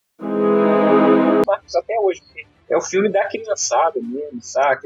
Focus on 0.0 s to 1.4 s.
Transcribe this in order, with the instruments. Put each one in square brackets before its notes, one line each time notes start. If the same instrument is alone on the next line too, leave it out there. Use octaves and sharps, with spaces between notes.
[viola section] E3 G#3 C4 D#4 G#4